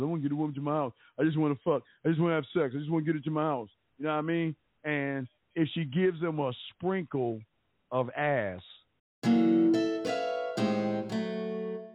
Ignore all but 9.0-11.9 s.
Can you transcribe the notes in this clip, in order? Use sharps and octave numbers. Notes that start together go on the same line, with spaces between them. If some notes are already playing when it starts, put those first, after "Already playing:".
D3 E3 F#3 A#3
A4 E5
B4 C#5 D5 E5 F5
A2 D#3 G#3 C4 D#4 G4
F#3 A3